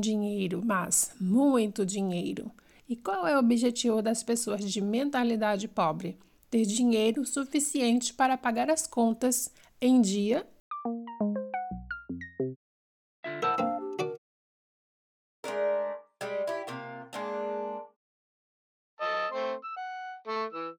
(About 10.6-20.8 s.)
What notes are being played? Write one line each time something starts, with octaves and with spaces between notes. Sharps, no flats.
D6
A#3
A#5
G#3
C5
F#5
B1
F6
F2
A#6
C3
D3 F4 E5
E4 A#4 C5 F#5 A5 E6
A#3 C4 D4 F5
G4
F#4 A#4 D5 D6
G#3 A3 D4 A#4
G3 G#3 G4
E4 G4
C3 A#3 F4
G#3 A#3 D4
D#5 A5 E6
A3 C4 C6
E6
F#5
A3 A4
E3 E6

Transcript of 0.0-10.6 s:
dinheiro, mas muito dinheiro. E qual é o objetivo das pessoas de mentalidade pobre? ter dinheiro suficiente para pagar as contas em dia